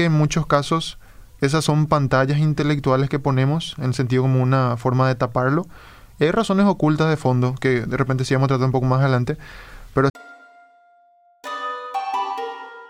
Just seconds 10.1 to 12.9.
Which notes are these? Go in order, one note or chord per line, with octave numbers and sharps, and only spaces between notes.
F5
B4 D5 D#6
G5 A5 C#6
G4 A5 B5
A#4